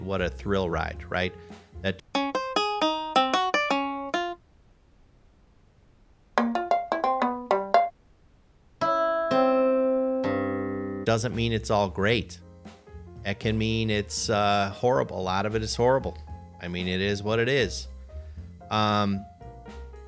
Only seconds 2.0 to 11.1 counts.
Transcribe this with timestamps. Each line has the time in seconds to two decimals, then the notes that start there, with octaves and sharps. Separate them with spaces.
2.15 C#4
2.35 C5
2.56 G#4
2.82 D#4
3.16 C4
3.34 F#4
3.54 D5
3.70 C#4
4.14 F4
6.38 A#3
6.55 F4
6.71 F5
6.92 E4
7.04 C4
7.22 B3
7.51 G3
7.74 F5
8.81 E4
9.31 C4
10.24 G2